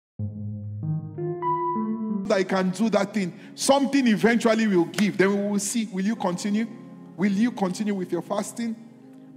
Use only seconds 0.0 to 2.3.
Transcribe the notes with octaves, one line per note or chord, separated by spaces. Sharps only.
G#2
D#3
F4
B5
A3
G3